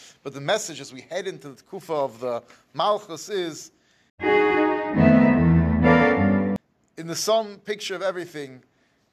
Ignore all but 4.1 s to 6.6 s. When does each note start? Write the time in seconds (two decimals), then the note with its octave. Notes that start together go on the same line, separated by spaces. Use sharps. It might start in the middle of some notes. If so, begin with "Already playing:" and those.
4.21 D#4 F#4 G#4
4.53 D#4
4.93 F2 D#3 A3 B3 C4 E5
5.32 E2 A3
5.83 B3 C#4 A4 A#4 D5 F5
6.16 G2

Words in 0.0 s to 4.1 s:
but the message as we head into the kufa of the Malchus is,